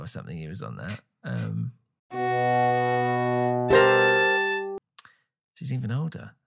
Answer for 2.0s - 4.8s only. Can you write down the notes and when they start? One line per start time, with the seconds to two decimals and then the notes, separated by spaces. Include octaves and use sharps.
2.14 B2 F#4
3.71 G4 A#4 C5 E5 A5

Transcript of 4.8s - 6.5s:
so he's even older,